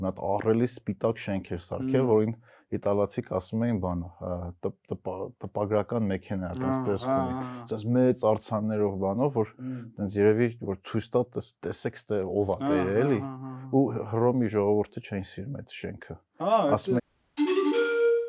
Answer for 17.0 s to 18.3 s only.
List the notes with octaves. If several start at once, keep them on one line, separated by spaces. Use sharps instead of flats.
D4
F#4
G4
D4
A#4